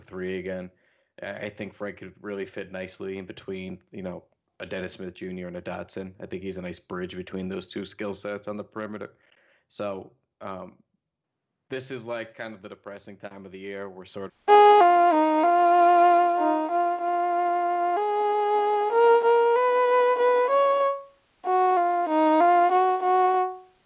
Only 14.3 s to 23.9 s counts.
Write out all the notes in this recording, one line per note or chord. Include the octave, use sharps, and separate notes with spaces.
G#4
F4
D#4
F4
D#4
F4
F4
G#4
A#4
A#4
B4
B4
C#5
F#4
F4
D#4
F4
F#4
F#4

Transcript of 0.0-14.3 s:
three again. I think Frank could really fit nicely in between, you know, a Dennis Smith Jr. and a Dotson. I think he's a nice bridge between those two skill sets on the perimeter. So um, this is like kind of the depressing time of the year. We're sort